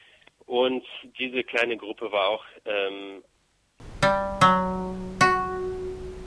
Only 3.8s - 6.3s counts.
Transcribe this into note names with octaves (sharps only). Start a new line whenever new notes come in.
G3
F#3
F#4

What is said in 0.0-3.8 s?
und diese kleine Gruppe war auch ähm,